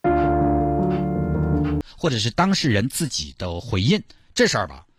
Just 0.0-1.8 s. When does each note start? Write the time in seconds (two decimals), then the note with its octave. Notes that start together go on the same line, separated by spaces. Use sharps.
0.04 D2 D4 F4
0.23 D2
0.41 D2
0.59 D2
0.78 F#3
0.96 F#3
1.15 D#2
1.34 D#2
1.52 D3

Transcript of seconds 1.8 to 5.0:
或者是当事人自己的回应，这事儿吧，